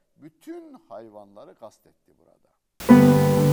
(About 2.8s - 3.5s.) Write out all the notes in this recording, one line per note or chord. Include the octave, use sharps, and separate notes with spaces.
G2 D3 G3 B3 B4
D3